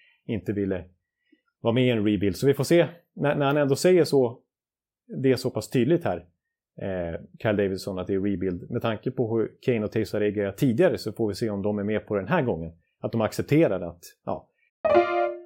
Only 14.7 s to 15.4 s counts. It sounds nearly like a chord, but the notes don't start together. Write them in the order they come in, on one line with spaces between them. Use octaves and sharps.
D#5 D5 F4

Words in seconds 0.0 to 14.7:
inte ville vara med i en rebuild. Så vi får se, när, när han ändå säger så, det är så pass tydligt här, eh, Kyle Davidson, att det är rebuild. Med tanke på hur Kane och Tays har reagerat tidigare så får vi se om de är med på den här gången. Att de accepterar att ja,